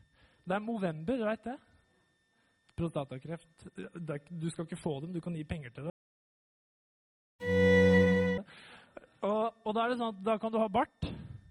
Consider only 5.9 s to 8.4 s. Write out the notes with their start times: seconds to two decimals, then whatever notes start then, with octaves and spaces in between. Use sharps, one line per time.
7.45 F#2 B4